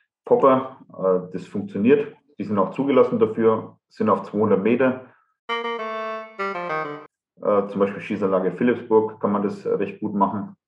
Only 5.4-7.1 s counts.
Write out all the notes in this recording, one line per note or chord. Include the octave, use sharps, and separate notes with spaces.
A#3
A#3
A3
G3
F3
D#3
D3